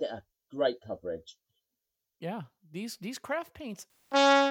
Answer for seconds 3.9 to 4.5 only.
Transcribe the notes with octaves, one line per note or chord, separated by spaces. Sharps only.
C#4